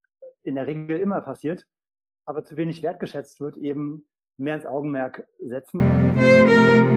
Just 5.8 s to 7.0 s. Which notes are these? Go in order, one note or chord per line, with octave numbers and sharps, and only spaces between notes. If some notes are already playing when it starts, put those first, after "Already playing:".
Already playing: F2 C3 G3 A#3
C3 F3 A3 C5
A#4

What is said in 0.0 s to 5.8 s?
in der Regel immer passiert, aber zu wenig wertgeschätzt wird, eben mehr ins Augenmerk setzen.